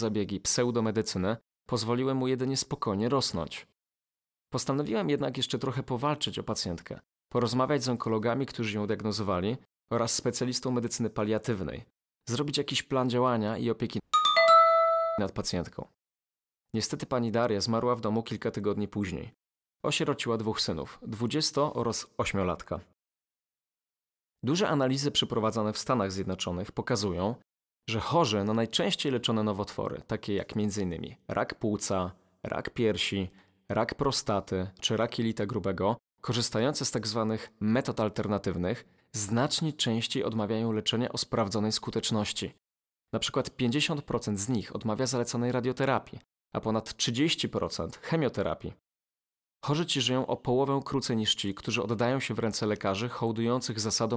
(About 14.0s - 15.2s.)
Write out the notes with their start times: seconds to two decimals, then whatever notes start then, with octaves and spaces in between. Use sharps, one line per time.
14.14 D#6
14.25 D6
14.37 E5
14.48 E6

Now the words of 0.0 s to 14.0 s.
zabiegi pseudomedycyny pozwoliły mu jedynie spokojnie rosnąć. Postanowiłem jednak jeszcze trochę powalczyć o pacjentkę, porozmawiać z onkologami, którzy ją diagnozowali oraz specjalistą medycyny paliatywnej, zrobić jakiś plan działania i opieki